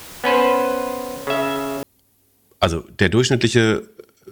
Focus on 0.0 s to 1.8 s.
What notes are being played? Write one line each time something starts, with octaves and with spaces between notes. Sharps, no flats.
B3 C#4 B4 C5
C#3 E5